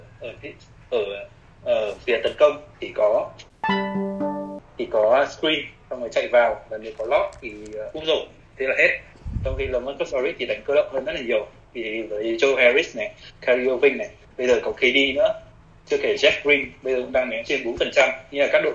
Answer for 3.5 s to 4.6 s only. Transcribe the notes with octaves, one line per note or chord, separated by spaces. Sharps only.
A5
G3 B5
G3
D4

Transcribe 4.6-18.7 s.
thì có screen xong rồi chạy vào và nếu có lock thì cũng rổ thế là hết. Trong khi là Marcus Morris thì đánh cơ động hơn rất là nhiều vì với Joe Harris này, Kyrie Irving này, bây giờ có KD nữa. Chưa kể Jeff Green bây giờ cũng đang ném trên 4% nhưng mà các đội